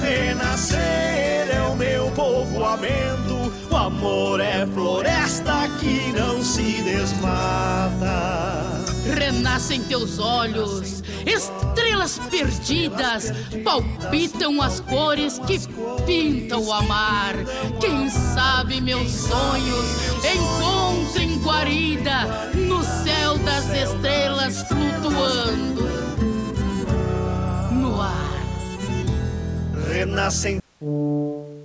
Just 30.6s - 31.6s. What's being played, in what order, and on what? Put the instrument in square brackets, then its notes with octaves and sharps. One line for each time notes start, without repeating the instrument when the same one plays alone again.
[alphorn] D3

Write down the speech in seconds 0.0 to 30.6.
renascer é o meu povoamento. O amor é floresta que não se desmata. Renascem teus olhos, estrelas perdidas, palpitam as cores que pintam o amar. Quem sabe meus sonhos encontrem guarida no céu das estrelas flutuando Renascem